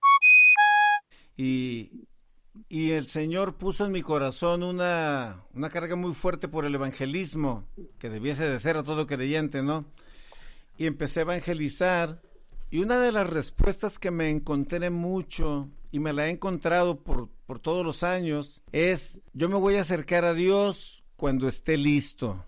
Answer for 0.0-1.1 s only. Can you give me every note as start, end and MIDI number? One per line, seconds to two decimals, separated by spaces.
0.03 0.16 85
0.22 0.54 99
0.57 0.95 80